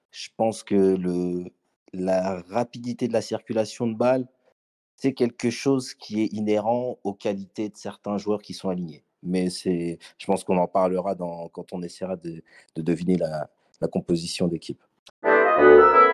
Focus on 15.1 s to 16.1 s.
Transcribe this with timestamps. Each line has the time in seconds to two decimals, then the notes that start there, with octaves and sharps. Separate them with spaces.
15.24 E3 G3 A3 B3 C4 D4
15.44 F4 D#5
15.56 D2 B3
15.77 A#4 E6
15.91 A3 B3 C#4 E4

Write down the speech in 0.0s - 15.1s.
je pense que le, la rapidité de la circulation de balles, c'est quelque chose qui est inhérent aux qualités de certains joueurs qui sont alignés mais c'est, je pense qu'on en parlera dans, quand on essaiera de, de deviner la, la, composition d'équipe.